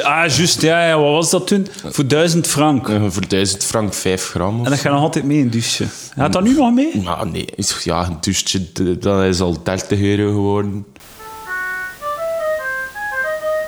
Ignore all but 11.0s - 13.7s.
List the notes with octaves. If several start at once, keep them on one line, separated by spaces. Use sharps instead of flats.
A4
F#4
D5
E5
D#5
C5
G#5
C5
D#5
D#5